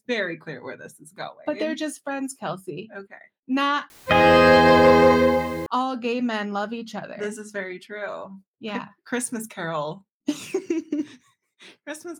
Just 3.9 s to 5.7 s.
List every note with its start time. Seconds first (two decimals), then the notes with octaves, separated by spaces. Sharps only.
4.11 E2 G#4 C5 D#5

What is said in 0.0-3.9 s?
very clear where this is going. But they're just friends, Kelsee. okay. Not